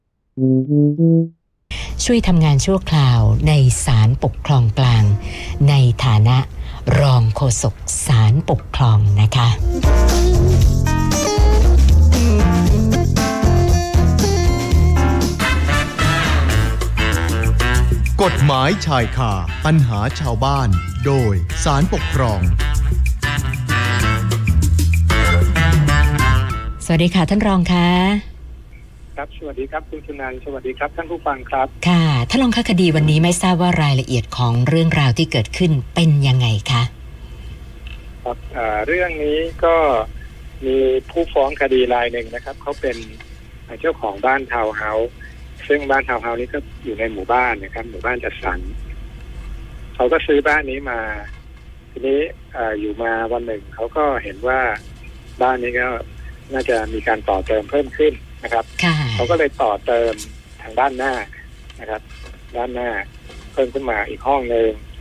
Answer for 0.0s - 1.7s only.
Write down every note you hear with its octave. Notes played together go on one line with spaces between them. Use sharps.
C3
D3
E3